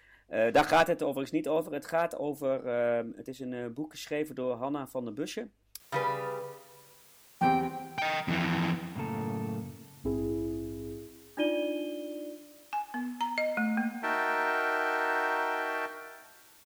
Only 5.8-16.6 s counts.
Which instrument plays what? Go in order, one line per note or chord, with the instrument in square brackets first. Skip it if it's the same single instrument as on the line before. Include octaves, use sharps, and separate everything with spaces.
[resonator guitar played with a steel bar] C#3 G3 B4
[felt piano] E2 C4 G4 [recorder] G5
[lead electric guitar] D#5 G5
F2 E3
[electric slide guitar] F#2 A2 C#3 A#3 A4
[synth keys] A#1 G#2 C4 E4 G#4
[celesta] D4 D#4 F4 D5 D#7 G7
[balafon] G#5
B3
A#5
D#5
A3
A#3
[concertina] D#4 F#4 A#4 E5 G5 A5